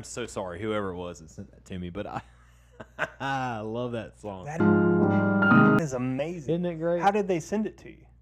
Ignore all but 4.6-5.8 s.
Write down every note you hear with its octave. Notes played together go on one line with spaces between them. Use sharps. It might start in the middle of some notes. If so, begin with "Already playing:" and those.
Already playing: G#2 F3 G#3 F6
G#2 G3
F6
C3 D#3 G#3 D#6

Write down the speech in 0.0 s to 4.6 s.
so sorry. Whoever it was that sent that to me, but I, I love that song. That